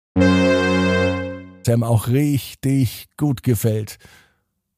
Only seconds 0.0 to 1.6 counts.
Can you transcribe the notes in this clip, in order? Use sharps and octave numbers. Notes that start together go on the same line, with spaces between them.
F#2 C5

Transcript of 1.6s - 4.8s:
Sam auch richtig gut gefällt.